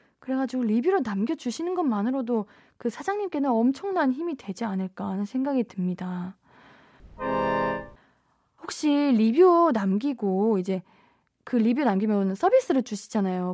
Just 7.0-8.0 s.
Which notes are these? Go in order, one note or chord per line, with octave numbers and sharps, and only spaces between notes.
C3 E3 G#3 C5 D5 A#5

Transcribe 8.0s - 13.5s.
혹시 리뷰 남기고 이제 그 리뷰 남기면 서비스를 주시잖아요.